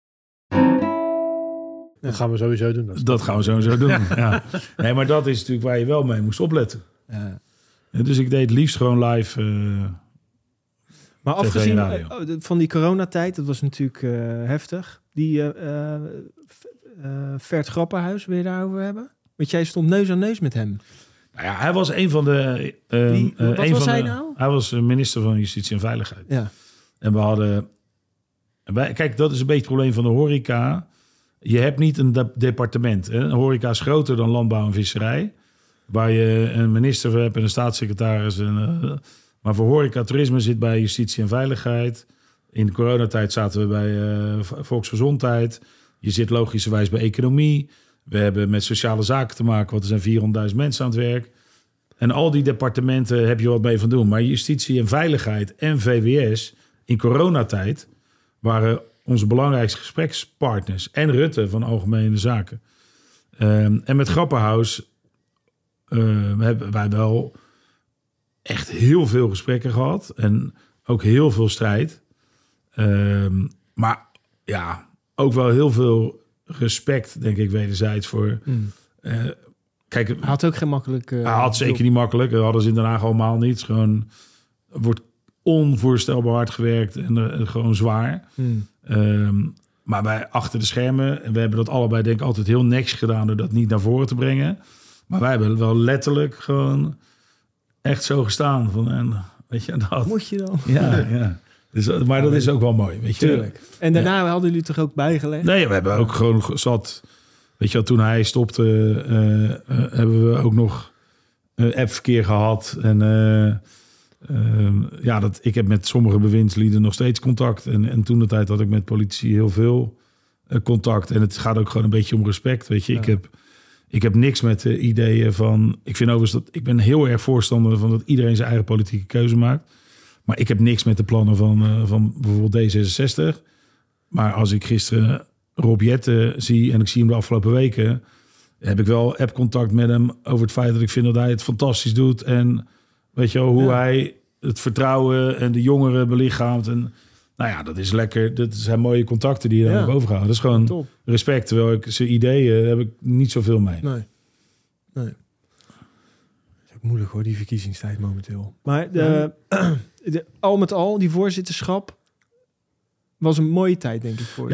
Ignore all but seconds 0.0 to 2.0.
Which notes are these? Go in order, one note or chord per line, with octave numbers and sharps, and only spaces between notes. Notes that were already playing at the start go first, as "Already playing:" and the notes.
D#3 E3 F#3 C4 D4
C#4 E4